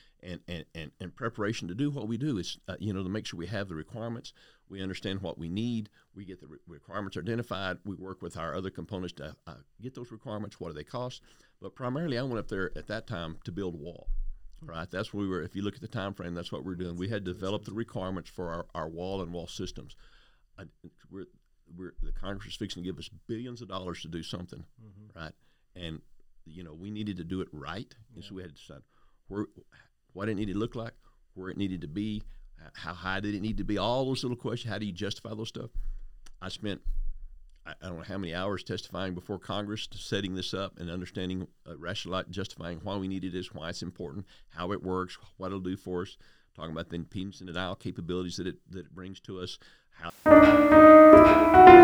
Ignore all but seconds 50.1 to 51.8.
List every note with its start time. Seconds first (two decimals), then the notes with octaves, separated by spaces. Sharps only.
50.26 D#4
50.31 D4
50.72 D#4
51.13 E4
51.54 F#4
51.67 F4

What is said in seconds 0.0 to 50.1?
and, and, and, and preparation to do what we do is, uh, you know, to make sure we have the requirements, we understand what we need, we get the re- requirements identified, we work with our other components to uh, get those requirements, what do they cost. But primarily I went up there at that time to build a wall. Right, that's where we were. If you look at the time frame, that's what we're doing. We had developed the requirements for our, our wall and wall systems. I, we're, we're, the Congress is fixing to give us billions of dollars to do something, mm-hmm. right? And you know, we needed to do it right, and so we had to decide where, what it needed to look like, where it needed to be, how high did it need to be, all those little questions. How do you justify those stuff? I spent I, don't know how many hours testifying before Congress, setting this up and understanding, uh, rationalizing, justifying why we needed this, why it's important, how it works, what it'll do for us talking about the impedance and denial capabilities that it that it brings to us, how